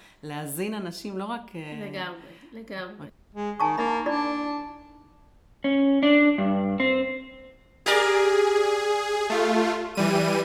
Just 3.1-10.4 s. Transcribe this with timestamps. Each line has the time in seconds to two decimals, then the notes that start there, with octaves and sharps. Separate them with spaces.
3.34 G#3
3.60 D#3 G#5 A5 C#6
3.78 A#3 D#4 E5 B5
4.06 D4 E4 D5 B5
5.64 C#4
6.03 D4
6.38 G2
6.80 C4
7.86 G4 G#4 A#4 D5
9.30 A3 F4
9.95 E3 G3 D#7